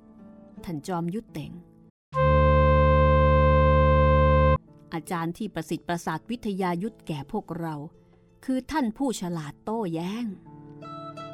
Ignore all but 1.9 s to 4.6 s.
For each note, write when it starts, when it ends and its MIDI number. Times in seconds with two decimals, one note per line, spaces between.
2.15 4.53 38
2.15 4.53 72